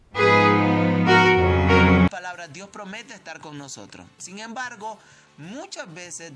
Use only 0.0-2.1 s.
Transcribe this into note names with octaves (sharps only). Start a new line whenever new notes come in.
G#2 F3 B3 D#4 G#4 B4
F#4 A#4
F2 C#3 F#3 C#4
F#4 A#4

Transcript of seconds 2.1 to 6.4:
palabras, Dios promete estar con nosotros. Sin embargo, muchas veces